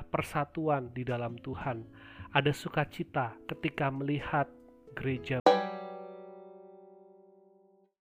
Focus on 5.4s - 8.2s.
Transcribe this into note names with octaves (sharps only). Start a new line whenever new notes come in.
F#3 G3 B4 G5 G#5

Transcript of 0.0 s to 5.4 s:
persatuan di dalam Tuhan. Ada sukacita ketika melihat gereja